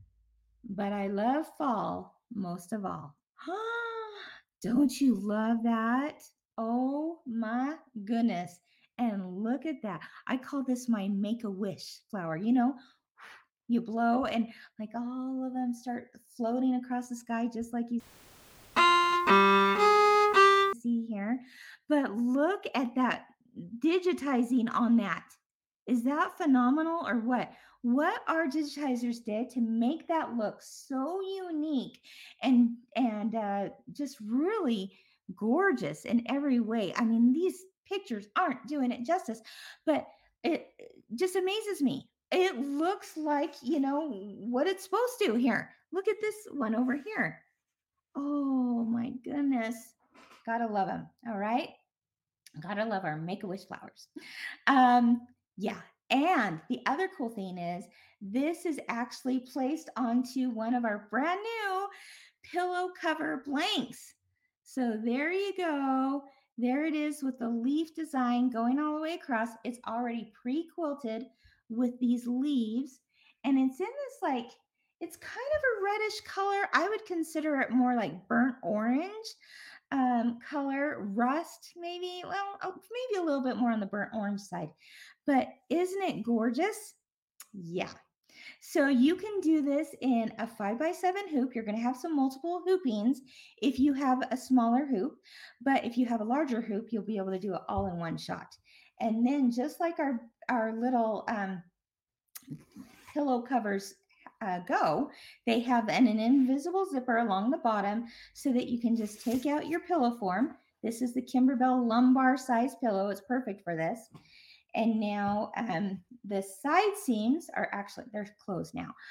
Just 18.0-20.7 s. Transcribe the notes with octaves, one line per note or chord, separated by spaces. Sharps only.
F4
G3
G#4
G4